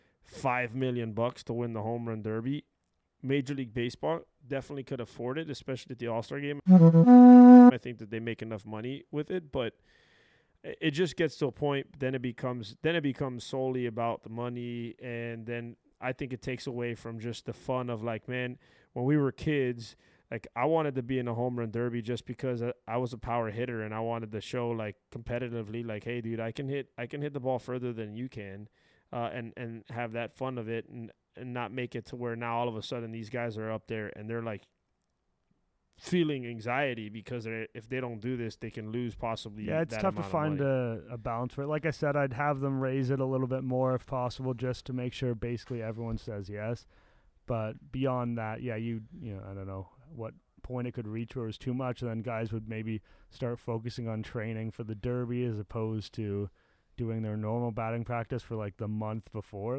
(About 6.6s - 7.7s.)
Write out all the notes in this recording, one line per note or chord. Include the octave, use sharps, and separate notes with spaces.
F#3
E3
E3
B3